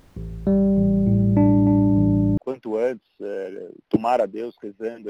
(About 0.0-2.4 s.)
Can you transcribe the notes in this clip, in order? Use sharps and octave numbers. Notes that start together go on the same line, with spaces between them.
A1
G3
A1
A2
D4
D4
A1